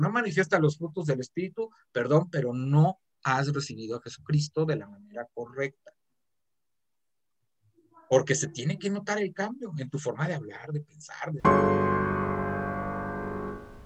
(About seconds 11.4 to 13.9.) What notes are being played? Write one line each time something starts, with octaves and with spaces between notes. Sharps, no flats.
G1 F#3 G#4 A4 C6 C#6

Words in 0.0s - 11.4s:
no manifiesta los frutos del Espíritu, perdón, pero no has recibido a Jesucristo de la manera correcta. Porque se tiene que notar el cambio en tu forma de hablar, de pensar, de